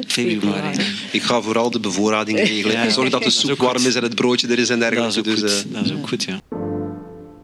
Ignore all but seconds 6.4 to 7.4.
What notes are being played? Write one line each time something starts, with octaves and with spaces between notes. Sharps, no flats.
G2 D3 F3 A3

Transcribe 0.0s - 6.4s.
Februari. ik ga vooral de bevoorrading regelen. Ja, Zorg dat de dat is soep warm is en het broodje er is en Dat is dergelijke. ook Dus, goed, eh, dat is ook goed ja.